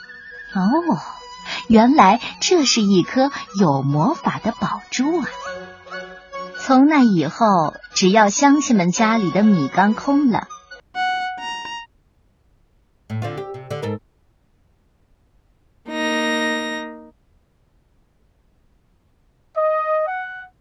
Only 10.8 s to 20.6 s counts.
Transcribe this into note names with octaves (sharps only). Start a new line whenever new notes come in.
F#5
A#5
A2
D3 C4 F4
G4
C3
D3
G#2 A4 A#4
A#3 D#4 A#6
D#5
F#5